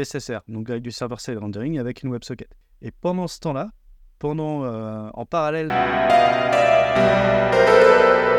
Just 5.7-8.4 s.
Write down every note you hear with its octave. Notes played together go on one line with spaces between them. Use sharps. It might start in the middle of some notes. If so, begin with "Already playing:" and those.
Already playing: C#2 B2 G3 E5 F#5
D#5 F5
D5 E5
B1 B2 G3
A#4 C5
A4 B4
A4 B4